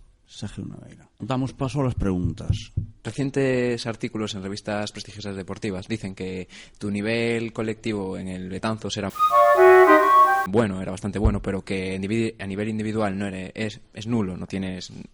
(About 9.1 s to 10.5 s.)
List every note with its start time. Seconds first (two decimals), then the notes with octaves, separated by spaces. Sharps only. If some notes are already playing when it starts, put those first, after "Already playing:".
9.15 D#6
9.31 D5 F5 C#6
9.55 F#4 E5 G#5
9.86 D#4 G4 C6 D#6
9.98 C#6
10.26 G5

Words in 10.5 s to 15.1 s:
bueno, era bastante bueno, pero que a nivel individual no eres, es, es nulo, no tienes,